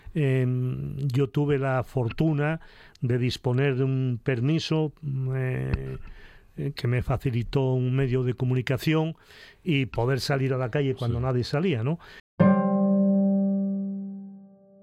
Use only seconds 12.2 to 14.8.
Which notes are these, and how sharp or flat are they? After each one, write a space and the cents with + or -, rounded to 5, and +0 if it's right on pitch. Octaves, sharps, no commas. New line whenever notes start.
G3 +0 C5 +15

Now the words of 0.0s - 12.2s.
eh, yo tuve la fortuna de disponer de un permiso eh, que me facilitó un medio de comunicación y poder salir a la calle cuando nadie salía, ¿no?